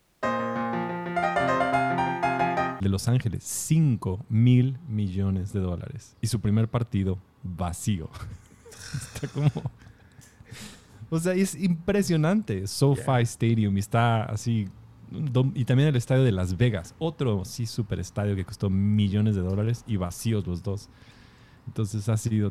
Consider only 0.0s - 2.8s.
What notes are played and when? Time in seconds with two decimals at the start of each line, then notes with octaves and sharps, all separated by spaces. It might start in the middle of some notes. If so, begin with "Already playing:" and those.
0.23 A#2 C5 D#5
0.39 A#2
0.56 A#2
0.73 F3
0.89 F3
1.06 F3
1.16 F5
1.23 F3 D#5 G5
1.36 D5 F5
1.40 C3
1.48 C5 D#5
1.56 C3 D5 F5
1.72 C3 F5 G#5
1.90 F3
1.98 G5 A#5
2.06 F3
2.23 C3 F5 G#5
2.39 F3 F5 G#5
2.57 C3 D#5 G5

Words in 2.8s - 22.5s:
de Los Ángeles, cinco mil millones de dólares. Y su primer partido vacío. está como... O sea, es impresionante. SoFi Yeah. Stadium y está así. Y también el estadio de Las Vegas. Otro, sí, super estadio que costó millones de dólares y vacíos los dos. Entonces ha sido